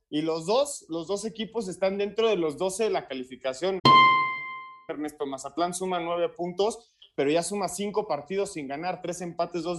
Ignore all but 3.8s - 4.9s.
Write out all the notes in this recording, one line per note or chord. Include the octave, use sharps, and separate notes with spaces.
C6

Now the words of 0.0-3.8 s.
Y los dos, los dos equipos están dentro de los 12 de la calificación.